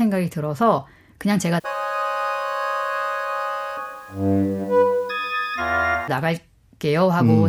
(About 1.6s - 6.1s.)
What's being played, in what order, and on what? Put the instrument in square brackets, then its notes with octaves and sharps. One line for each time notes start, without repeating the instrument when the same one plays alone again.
[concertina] C5 C#5 D#5 G#5 D#6 F#6
[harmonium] G2
G2
B4
[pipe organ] D#6 G#6 A6
E2 F4 F5 A#6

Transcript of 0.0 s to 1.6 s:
생각이 들어서 그냥 제가